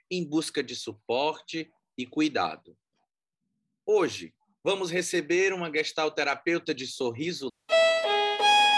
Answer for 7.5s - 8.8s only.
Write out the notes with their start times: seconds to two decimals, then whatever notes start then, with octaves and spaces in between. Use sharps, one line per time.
7.71 E5
8.06 G#4
8.41 G#5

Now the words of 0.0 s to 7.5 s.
em busca de suporte e cuidado. Hoje, vamos receber uma gestalterapeuta de sorriso